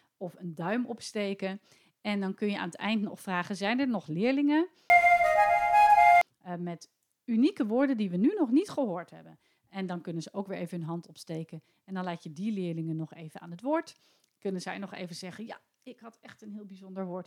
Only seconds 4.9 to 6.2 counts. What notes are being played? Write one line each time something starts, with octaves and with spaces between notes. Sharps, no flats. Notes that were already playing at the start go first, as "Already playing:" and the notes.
Already playing: F5
D#5
G#5
F5
G#5
G#5
F5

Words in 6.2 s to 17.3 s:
uh, met unieke woorden die we nu nog niet gehoord hebben? En dan kunnen ze ook weer even hun hand opsteken. En dan laat je die leerlingen nog even aan het woord. Kunnen zij nog even zeggen: Ja, ik had echt een heel bijzonder woord.